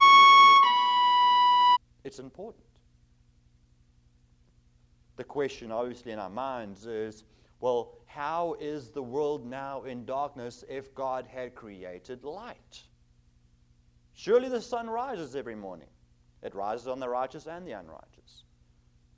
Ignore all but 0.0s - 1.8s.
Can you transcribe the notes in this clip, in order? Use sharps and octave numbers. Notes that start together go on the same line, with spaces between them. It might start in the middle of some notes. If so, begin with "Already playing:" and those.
Already playing: C#6
B5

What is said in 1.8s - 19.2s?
It's important. The question, obviously, in our minds is well, how is the world now in darkness if God had created light? Surely the sun rises every morning. It rises on the righteous and the unrighteous.